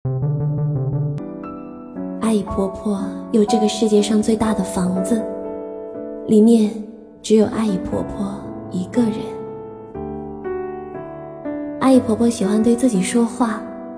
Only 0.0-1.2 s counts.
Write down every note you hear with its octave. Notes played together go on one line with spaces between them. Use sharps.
C3
D3
D3
D3
C3
D3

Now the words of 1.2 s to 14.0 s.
阿姨婆婆有这个世界上最大的房子，里面只有阿姨婆婆一个人。阿姨婆婆喜欢对自己说话，